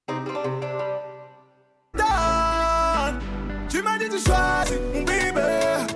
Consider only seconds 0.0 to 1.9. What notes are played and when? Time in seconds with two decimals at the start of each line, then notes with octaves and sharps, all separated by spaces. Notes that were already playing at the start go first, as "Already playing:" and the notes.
0.08 C3 C4 D#4
0.26 G3 C4
0.35 D4
0.44 C3
0.62 C3 D4
0.79 G3